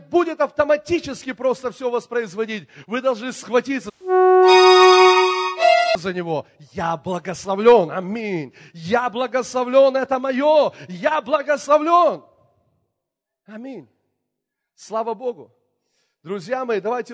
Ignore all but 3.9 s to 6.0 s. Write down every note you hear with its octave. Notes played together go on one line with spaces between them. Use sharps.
F#4
A#5 C#6 D#6
E5 F5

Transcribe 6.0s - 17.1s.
за него. Я благословлен, аминь. Я благословлен, это мое. Я благословлен. Аминь. Слава Богу. Друзья мои, давайте